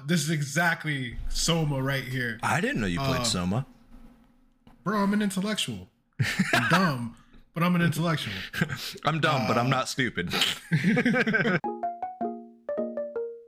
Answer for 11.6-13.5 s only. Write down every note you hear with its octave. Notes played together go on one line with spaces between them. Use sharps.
A#3 F4 G#4 G#5
F5
F#5
A#3 F4 G#4 F5
D5
A#3 F4 G#4 D#5
D5
A#4